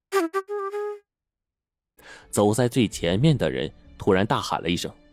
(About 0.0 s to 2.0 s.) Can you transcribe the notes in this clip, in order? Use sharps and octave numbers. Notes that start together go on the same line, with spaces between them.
G4
E4
G4
G#4
G4
G#4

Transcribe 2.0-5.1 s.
走在最前面的人突然大喊了一声